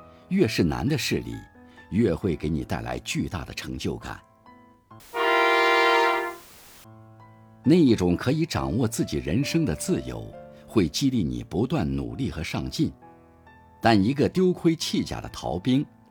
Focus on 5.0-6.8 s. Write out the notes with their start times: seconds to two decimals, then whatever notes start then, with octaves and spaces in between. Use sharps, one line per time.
5.16 E4 F4 G4 A#4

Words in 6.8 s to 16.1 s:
那一种可以掌握自己人生的自由，会激励你不断努力和上进。但一个丢盔弃甲的逃兵，